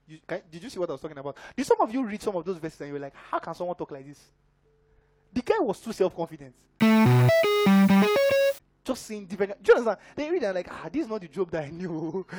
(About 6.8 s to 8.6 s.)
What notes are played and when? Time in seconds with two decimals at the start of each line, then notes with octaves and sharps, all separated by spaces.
6.82 A3
7.06 B2
7.29 E5
7.44 G#4
7.66 G3
7.90 G3
8.02 G#4
8.16 C#5
8.31 C#5